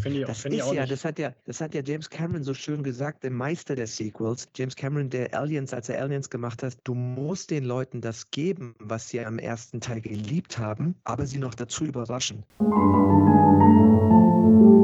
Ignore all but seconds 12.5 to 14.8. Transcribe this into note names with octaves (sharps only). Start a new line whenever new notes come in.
G#3
C6
G2 B5
G2 B5
D#3 A5
G#3 G#5
G2 A5
A3 A#5
A2
A2
F3 A5
A3
A2
G3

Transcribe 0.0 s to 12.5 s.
Finde ich, das find ist ich auch ja, nicht. das hat ja, das hat ja James Cameron so schön gesagt, der Meister der Sequels. James Cameron, der Aliens, als er Aliens gemacht hat, du musst den Leuten das geben, was sie am ersten Teil geliebt haben, aber sie noch dazu überraschen.